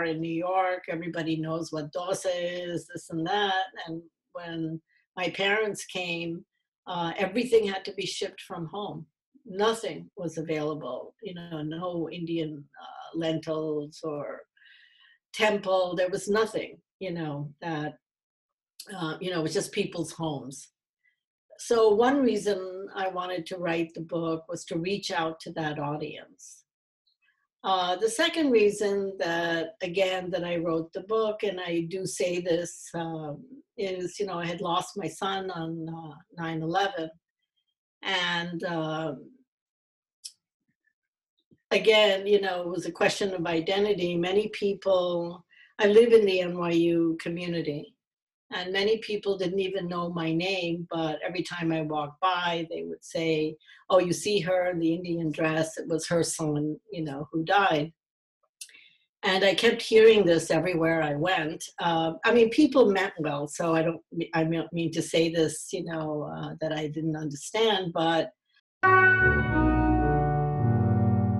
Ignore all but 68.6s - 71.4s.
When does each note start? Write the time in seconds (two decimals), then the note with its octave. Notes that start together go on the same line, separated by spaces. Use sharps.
68.83 A2 F#4
69.19 D2 B2
69.48 A#1 D#4
69.98 D3
70.52 G2 A#2